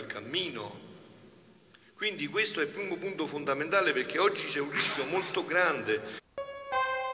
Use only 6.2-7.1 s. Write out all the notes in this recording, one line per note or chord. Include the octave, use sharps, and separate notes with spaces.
C#5
C5 G5 C6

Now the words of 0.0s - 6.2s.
cammino. Quindi questo è il primo punto fondamentale perché oggi c'è un rischio molto grande,